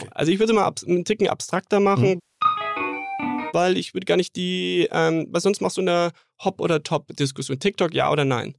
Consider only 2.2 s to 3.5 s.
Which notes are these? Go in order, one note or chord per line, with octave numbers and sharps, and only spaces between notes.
D#6
G#4 E5
D4 F#4 B4
G5
B3 D4
D#4 A#4